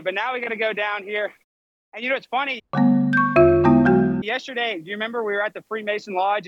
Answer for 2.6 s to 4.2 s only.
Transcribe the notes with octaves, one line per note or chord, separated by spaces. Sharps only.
D3 G3 A3 B3
C#6 G6
E2 D3 F4 E5
D3 G#3 B3 E4
F#3 G#3 F#4